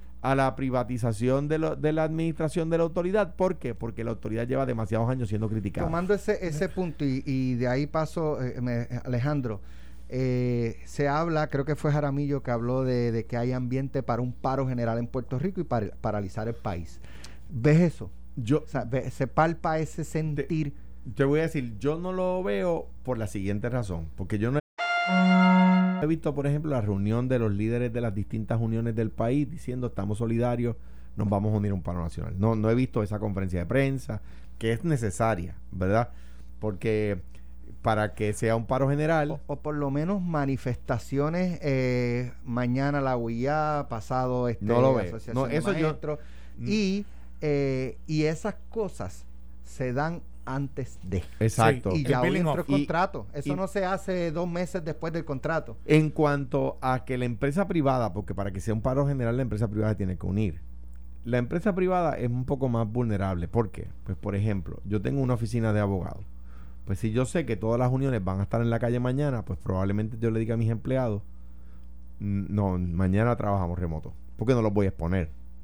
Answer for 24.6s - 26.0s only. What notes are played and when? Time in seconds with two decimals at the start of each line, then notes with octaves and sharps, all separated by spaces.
24.79 F5
25.08 F#3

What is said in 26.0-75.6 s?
he visto, por ejemplo, la reunión de los líderes de las distintas uniones del país diciendo estamos solidarios, nos vamos a unir a un paro nacional. No, no he visto esa conferencia de prensa, que es necesaria, ¿verdad? Porque para que sea un paro general. O, por lo menos manifestaciones eh, mañana la UIA, pasado este, no lo veo. No, eso yo, mm. y, eh, y esas cosas se dan antes de. Exacto. y ya hoy entró el contrato. Eso no se hace dos meses después del contrato. En cuanto a que la empresa privada, porque para que sea un paro general la empresa privada tiene que unir. La empresa privada es un poco más vulnerable. ¿Por qué? Pues por ejemplo, yo tengo una oficina de abogados pues si yo sé que todas las uniones van a estar en la calle mañana, pues probablemente yo le diga a mis empleados, no, mañana trabajamos remoto, porque no los voy a exponer,